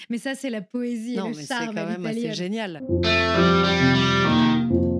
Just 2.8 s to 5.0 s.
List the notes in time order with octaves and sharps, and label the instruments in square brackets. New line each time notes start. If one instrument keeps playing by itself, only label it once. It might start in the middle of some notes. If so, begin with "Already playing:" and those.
Already playing: [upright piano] C4
F2
[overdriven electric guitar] A3
[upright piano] F3 [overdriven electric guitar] G3
[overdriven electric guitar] G3
[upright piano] C3
[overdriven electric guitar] G3
[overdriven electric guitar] D#3 [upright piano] A#3
[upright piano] F2